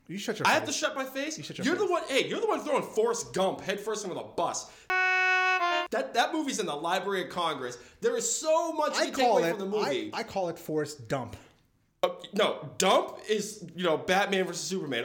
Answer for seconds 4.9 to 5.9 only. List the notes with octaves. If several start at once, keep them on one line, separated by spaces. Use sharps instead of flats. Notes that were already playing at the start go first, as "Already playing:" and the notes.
Already playing: F#4
F4
D#4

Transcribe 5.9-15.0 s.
That that movie's in the Library of Congress. There is so much I call it. from the movie. I, I call it Forrest Dump. Uh, no, Dump is you know Batman versus Superman.